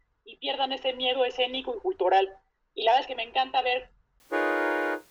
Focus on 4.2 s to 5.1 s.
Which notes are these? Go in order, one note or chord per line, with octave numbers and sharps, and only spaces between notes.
D#4 F4 G#4 A#4 B4 C#5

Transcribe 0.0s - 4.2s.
y pierdan ese miedo escénico y cultural. Y la verdad es que me encanta ver